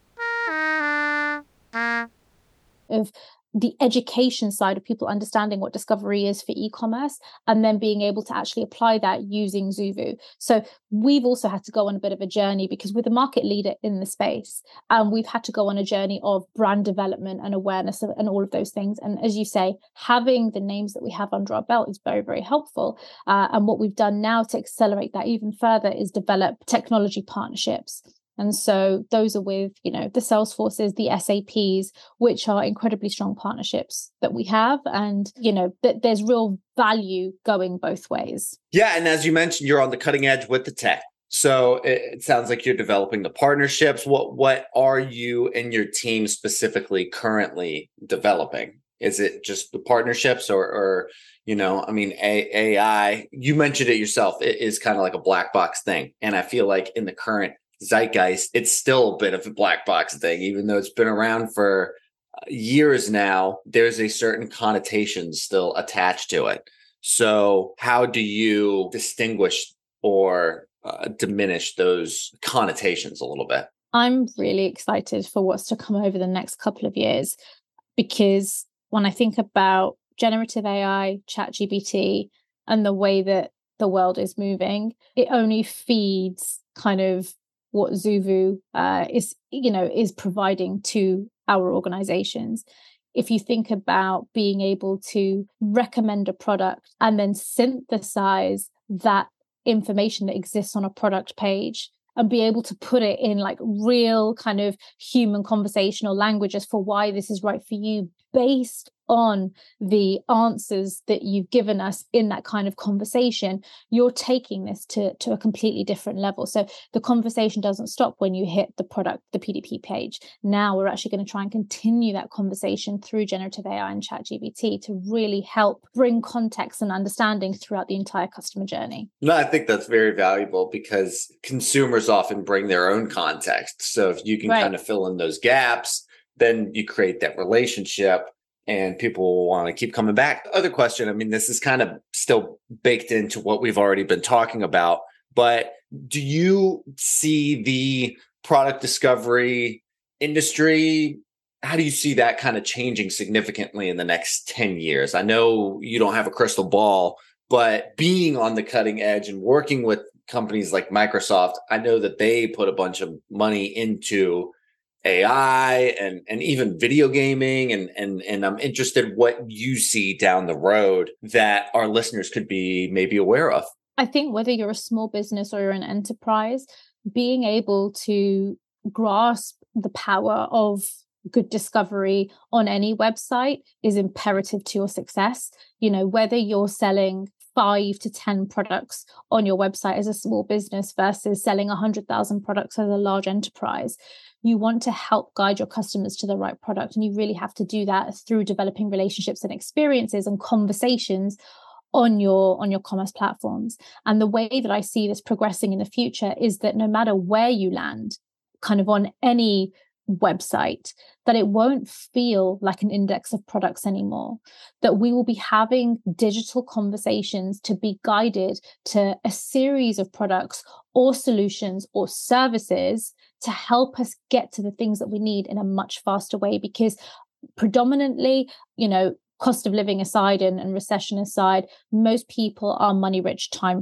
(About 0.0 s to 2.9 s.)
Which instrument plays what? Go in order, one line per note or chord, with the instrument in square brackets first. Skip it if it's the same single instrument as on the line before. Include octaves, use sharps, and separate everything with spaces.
[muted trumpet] A#4
D#4
D4
A#3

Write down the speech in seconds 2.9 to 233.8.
of the education side of people understanding what discovery is for e-commerce and then being able to actually apply that using Zoovu. So we've also had to go on a bit of a journey because we're the market leader in the space and we've had to go on a journey of brand development and awareness of, and all of those things. And as you say, having the names that we have under our belt is very, very helpful. Uh, and what we've done now to accelerate that even further is develop technology partnerships. And so those are with, you know, the Salesforces, the SAPs, which are incredibly strong partnerships that we have. And, you know, that there's real value going both ways. Yeah. And as you mentioned, you're on the cutting edge with the tech. So it, sounds like you're developing the partnerships. What what are you and your team specifically currently developing? Is it just the partnerships or, or you know, I mean, A- AI, you mentioned it yourself. It is kind of like a black box thing. And I feel like in the current zeitgeist, it's still a bit of a black box thing, even though it's been around for uh, years now. There's a certain connotation still attached to it. So, how do you distinguish or uh, diminish those connotations a little bit? I'm really excited for what's to come over the next couple of years because when I think about generative AI, ChatGPT, and the way that the world is moving, it only feeds kind of what Zoovu uh, is, you know, is providing to our organizations. If you think about being able to recommend a product and then synthesize that information that exists on a product page and be able to put it in like real kind of human conversational languages for why this is right for you based on the answers that you've given us in that kind of conversation, you're taking this to, to a completely different level. So the conversation doesn't stop when you hit the product, the PDP page. Now we're actually going to try and continue that conversation through generative AI and ChatGPT to really help bring context and understanding throughout the entire customer journey. No, I think that's very valuable because consumers often bring their own context. So if you can right. kind of fill in those gaps, then you create that relationship and people will want to keep coming back. Other question, I mean, this is kind of still baked into what we've already been talking about, but do you see the product discovery industry? How do you see that kind of changing significantly in the next 10 years? I know you don't have a crystal ball, but being on the cutting edge and working with companies like Microsoft, I know that they put a bunch of money into AI and and even video gaming and and and I'm interested what you see down the road that our listeners could be maybe aware of. I think whether you're a small business or you're an enterprise, being able to grasp the power of good discovery on any website is imperative to your success. You know, whether you're selling five to 10 products on your website as a small business versus selling 100,000 products as a large enterprise you want to help guide your customers to the right product. And you really have to do that through developing relationships and experiences and conversations on your on your commerce platforms and the way that i see this progressing in the future is that no matter where you land kind of on any website that it won't feel like an index of products anymore that we will be having digital conversations to be guided to a series of products or solutions or services to help us get to the things that we need in a much faster way because predominantly you know cost of living aside and, and recession aside, most people are money rich, time